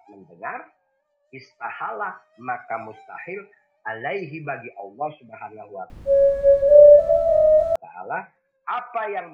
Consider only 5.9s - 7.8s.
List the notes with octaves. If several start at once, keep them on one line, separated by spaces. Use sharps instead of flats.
C#5
D5
E5
E5
D#5
E5